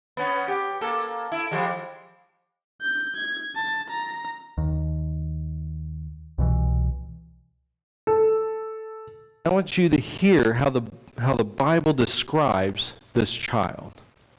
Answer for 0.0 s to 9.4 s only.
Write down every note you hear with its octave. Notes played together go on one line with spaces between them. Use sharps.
B3 C#4
G4
A#3 A4
E4
F3 G3 G#3
G6
G#6
A5
A#5
D#2
C2 B2 E3
A4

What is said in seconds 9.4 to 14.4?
I want you to hear how the, how the Bible describes this child.